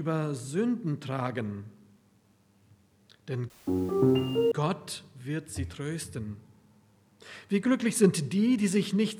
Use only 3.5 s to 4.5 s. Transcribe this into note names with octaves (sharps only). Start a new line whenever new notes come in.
F#2
G4
C3
F7
A#4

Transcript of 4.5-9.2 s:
Gott wird sie trösten. Wie glücklich sind die, die sich nicht